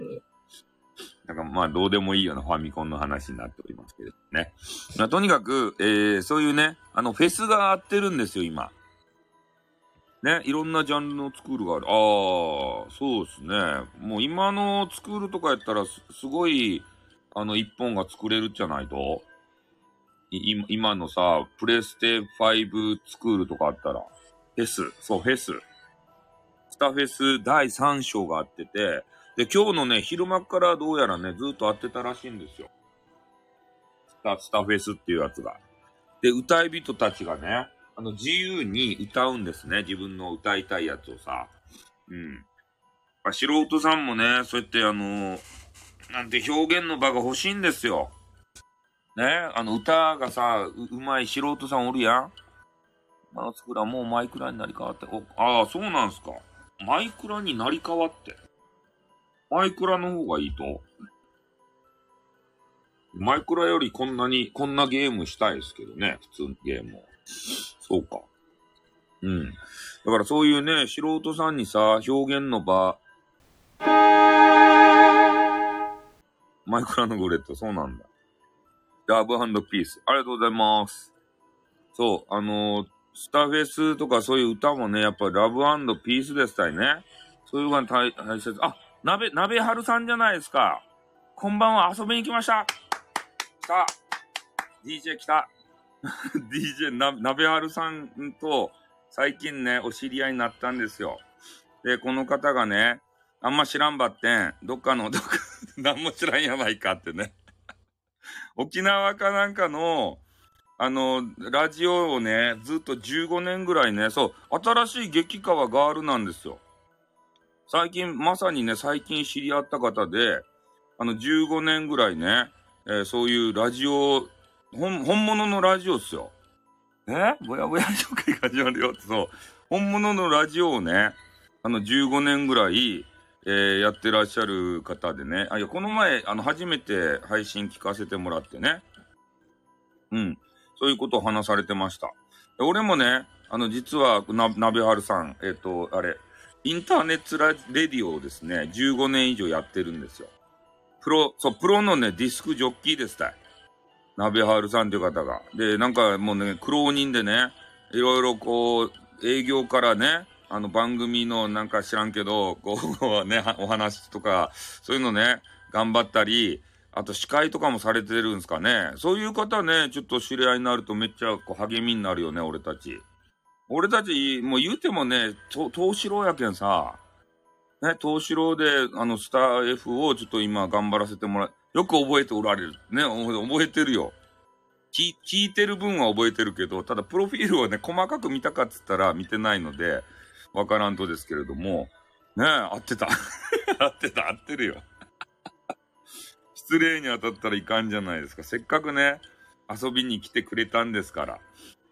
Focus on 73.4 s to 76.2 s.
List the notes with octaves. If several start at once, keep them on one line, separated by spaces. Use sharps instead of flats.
D#4 G#4